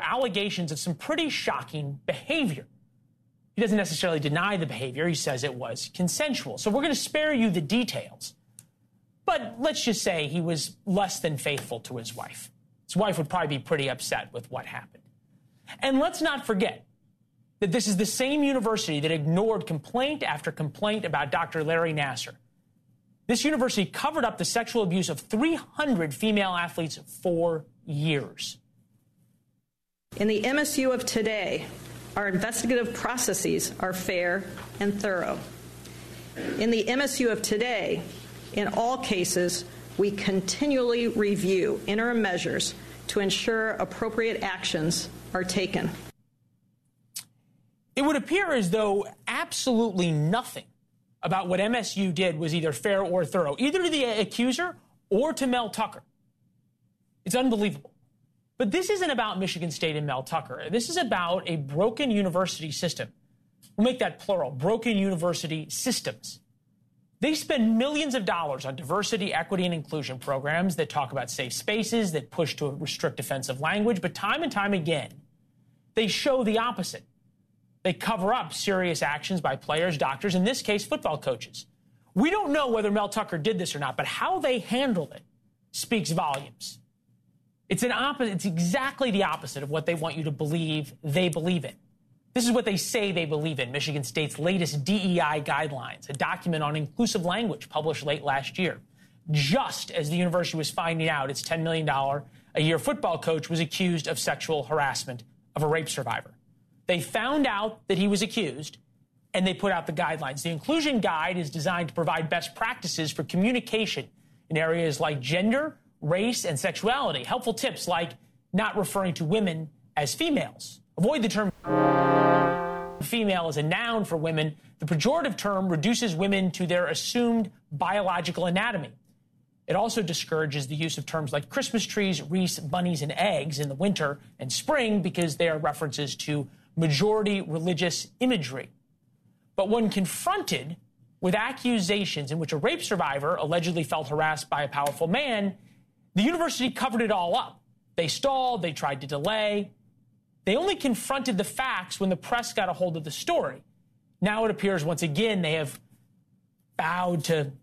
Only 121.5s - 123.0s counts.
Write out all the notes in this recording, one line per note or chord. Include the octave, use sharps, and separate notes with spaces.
C#3 F3 D#4 G4